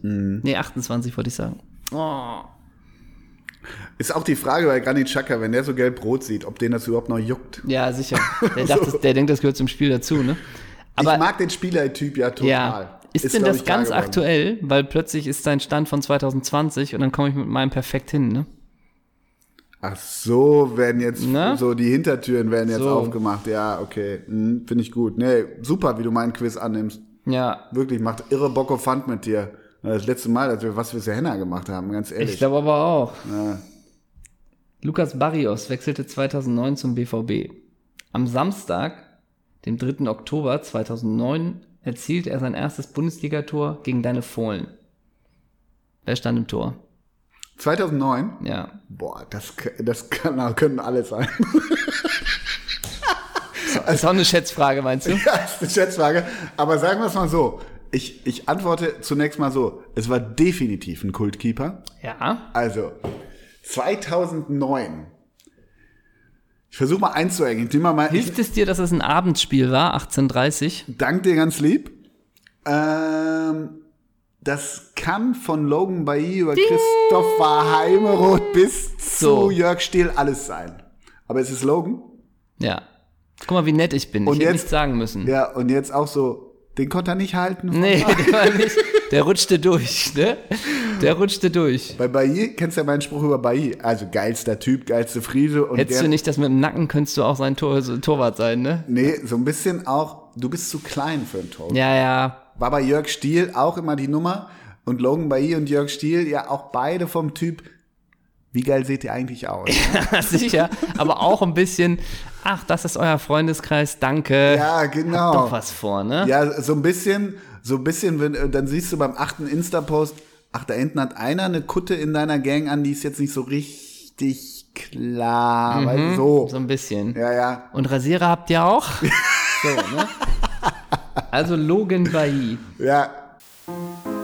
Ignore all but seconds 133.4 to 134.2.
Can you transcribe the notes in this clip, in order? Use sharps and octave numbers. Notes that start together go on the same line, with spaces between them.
F3
G#3 C4 E4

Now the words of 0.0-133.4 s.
Mhm. Nee, 28 wollte ich sagen. Oh. Ist auch die Frage bei Granit Xhaka, wenn der so gelb-rot sieht, ob den das überhaupt noch juckt. Ja, sicher. Der, dachte, das- der denkt, das gehört zum Spiel dazu, ne? ich Aber mag den Spielertyp ja total. ja, ist, denn glaub das ich, ganz aktuell? Weil plötzlich ist sein Stand von 2020 und dann komme ich mit meinem perfekt hin, ne? Ach so, werden jetzt Ne? so die Hintertüren werden jetzt So. aufgemacht. Ja, okay, hm, finde ich gut. Nee, super, wie du meinen Quiz annimmst. Ja. Wirklich, macht irre Bock auf Fund mit dir. Das letzte Mal, als wir was für Henna gemacht haben, ganz ehrlich. Ich glaube aber auch. Ja. Lukas Barrios wechselte 2009 zum BVB. Am Samstag, dem 3. Oktober 2009, erzielte er sein erstes Bundesligator gegen deine Fohlen. Wer stand im Tor? 2009? Ja. Boah, das, das kann, können alle sein. Das ist auch eine Schätzfrage, meinst du? ja, ist eine Schätzfrage. Aber sagen wir es mal so. Ich, ich antworte zunächst mal so. Es war definitiv ein Kultkeeper. Ja. Also, 2009. Ich versuche mal einzuhängen. Ich mal, Hilft es dir, dass es ein Abendspiel war, 1830? danke dir ganz lieb. Ähm, das kann von Logan Bailly über Christopher Heimeroth bis zu So. Jörg Stiel alles sein. Aber es ist Logan. Ja. Guck mal, wie nett ich bin. Und ich hätte jetzt- nichts sagen müssen. Ja, und jetzt auch so, den konnte er nicht halten. Nee, der war nicht. Der rutschte durch, ne? Der rutschte durch. Bei Bailly, kennst du ja meinen Spruch über Bailly. Also geilster Typ, geilste Friese. Und Hättest der, du nicht das mit dem Nacken, könntest du auch sein Tor, so Torwart sein, ne? Nee, so ein bisschen auch, du bist zu klein für ein Tor. Ja, ja. War bei Jörg Stiel auch immer die Nummer. Und Logan Bailly und Jörg Stiel, ja auch beide vom Typ, wie geil seht ihr eigentlich aus? Sicher, aber auch ein bisschen, ach, das ist euer Freundeskreis, danke. ja, genau. Doch was vor, ne? Ja, so ein bisschen, so ein bisschen, wenn, äh, dann siehst du beim achten Insta-Post, ach, da hinten hat einer eine Kutte in deiner Gang an, die ist jetzt nicht so richtig klar, weil so. Mhm. So ein bisschen. Ja, ja. Und Rasierer habt ihr auch? so, ne? Also Logan Bailly. Ja.